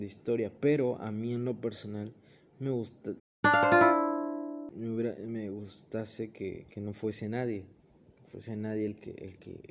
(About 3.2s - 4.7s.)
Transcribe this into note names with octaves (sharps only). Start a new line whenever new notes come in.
D4
F5
C5
F4
E4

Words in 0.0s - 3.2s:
de historia, pero a mí en lo personal me, gusta,